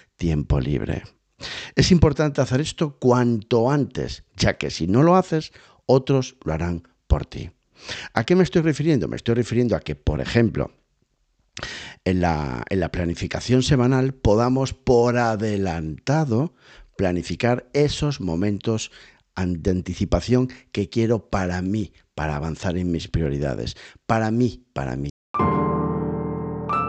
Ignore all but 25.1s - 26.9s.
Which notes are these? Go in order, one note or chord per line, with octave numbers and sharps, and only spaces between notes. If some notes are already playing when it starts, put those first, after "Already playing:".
D6
E1 E2 D3 G3 A#3 C6
D6
E6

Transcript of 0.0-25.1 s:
tiempo libre. Es importante hacer esto cuanto antes, ya que si no lo haces, otros lo harán por ti. ¿A qué me estoy refiriendo? Me estoy refiriendo a que, por ejemplo, en la, en la planificación semanal podamos por adelantado planificar esos momentos de anticipación que quiero para mí, para avanzar en mis prioridades, para mí, para mi